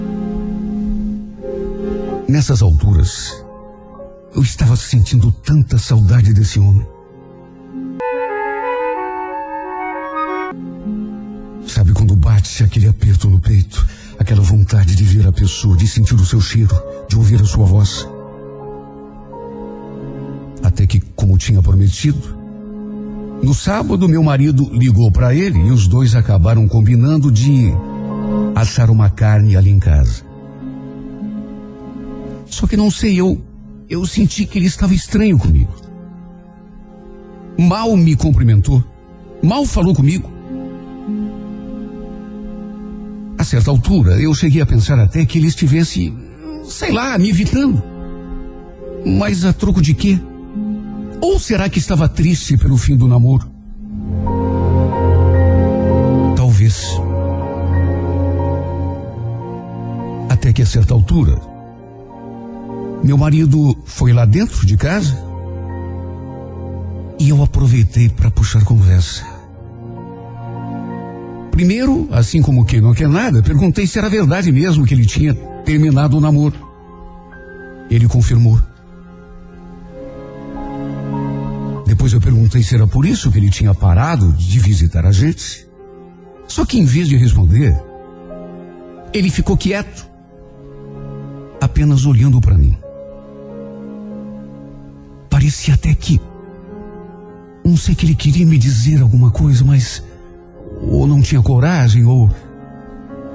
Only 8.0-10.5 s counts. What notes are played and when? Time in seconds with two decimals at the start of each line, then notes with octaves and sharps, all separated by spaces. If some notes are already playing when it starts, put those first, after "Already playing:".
Already playing: B4 A5
8.11 C#4
8.27 G#4
8.43 C#4
8.61 B4
8.66 B5
8.77 D#4 A5
8.94 F#4
9.10 D#4
9.27 C#5
9.43 D#4
9.60 F#4
9.77 D#4 F#5
9.89 C#5 A5
10.02 C#6
10.11 D#4 D#6
10.26 F#4 C#6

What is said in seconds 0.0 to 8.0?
Nessas alturas, eu estava sentindo tanta saudade desse homem.